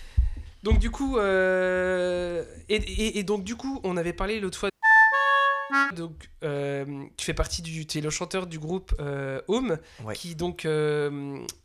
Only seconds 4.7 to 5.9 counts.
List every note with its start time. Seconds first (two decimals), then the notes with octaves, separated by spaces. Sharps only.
4.83 A5
5.13 C#5
5.72 C#4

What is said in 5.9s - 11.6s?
donc euh, tu fais partie du, tu es le chanteur du groupe euh, Home, Ouais. qui donc euh,